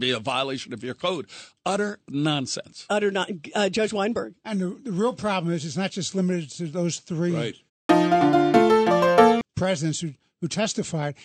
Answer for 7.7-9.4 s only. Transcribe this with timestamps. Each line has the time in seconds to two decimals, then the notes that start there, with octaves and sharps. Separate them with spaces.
7.89 F3 D#4
8.11 F4
8.21 D3
8.33 F4
8.54 A3 F4
8.70 A4
8.86 F3 D5
9.02 C5
9.18 A#3 A4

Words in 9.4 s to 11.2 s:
presidents who, who testified.